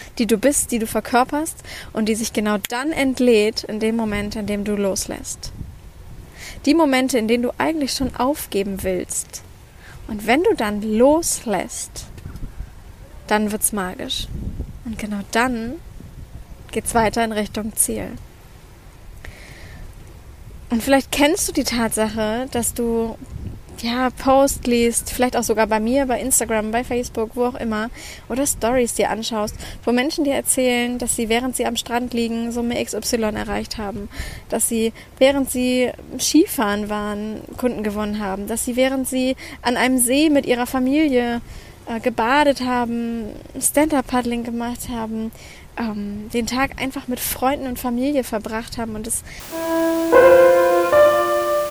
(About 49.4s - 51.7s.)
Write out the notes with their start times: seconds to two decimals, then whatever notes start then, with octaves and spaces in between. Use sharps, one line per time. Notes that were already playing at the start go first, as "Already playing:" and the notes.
49.52 E4
50.12 F4 B4 C5 F#6
50.92 D5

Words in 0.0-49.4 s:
die du bist, die du verkörperst und die sich genau dann entlädt in dem Moment, in dem du loslässt. Die Momente, in denen du eigentlich schon aufgeben willst. Und wenn du dann loslässt, dann wird's magisch. Und genau dann geht's weiter in Richtung Ziel. Und vielleicht kennst du die Tatsache, dass du ja, Post liest, vielleicht auch sogar bei mir, bei Instagram, bei Facebook, wo auch immer, oder Stories dir anschaust, wo Menschen dir erzählen, dass sie, während sie am Strand liegen, Summe XY erreicht haben, dass sie, während sie Skifahren waren, Kunden gewonnen haben, dass sie, während sie an einem See mit ihrer Familie äh, gebadet haben, Stand-Up-Paddling gemacht haben, ähm, den Tag einfach mit Freunden und Familie verbracht haben und es